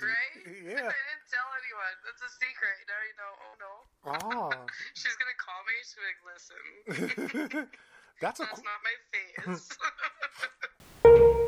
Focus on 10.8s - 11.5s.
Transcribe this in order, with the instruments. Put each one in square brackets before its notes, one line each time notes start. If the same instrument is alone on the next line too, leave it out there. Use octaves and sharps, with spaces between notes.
[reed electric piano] C2 A#4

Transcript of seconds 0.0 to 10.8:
Right? Yeah. I didn't tell anyone. That's a secret. Now you know. Oh no. Oh, She's gonna call me. She's like, listen, that's a that's cool, not my face.